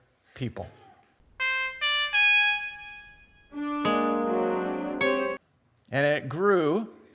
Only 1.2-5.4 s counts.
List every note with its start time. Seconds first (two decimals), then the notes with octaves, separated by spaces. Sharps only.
1.40 C5
1.82 D5
2.14 G#5
3.53 D4
3.85 G#3 A#3
4.22 F#3 C4 D4
5.01 C4 G4 C5 C#5